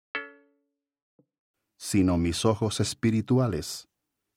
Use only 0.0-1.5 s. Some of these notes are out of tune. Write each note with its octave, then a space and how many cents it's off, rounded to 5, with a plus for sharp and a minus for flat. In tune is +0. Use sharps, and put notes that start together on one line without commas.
C#4 +30 A4 +0